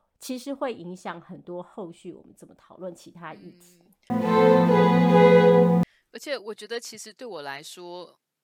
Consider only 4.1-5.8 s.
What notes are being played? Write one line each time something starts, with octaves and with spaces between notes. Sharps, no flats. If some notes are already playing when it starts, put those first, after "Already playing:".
Already playing: A2 F3 B3
A4 C5
G#4 B4
G#4 B4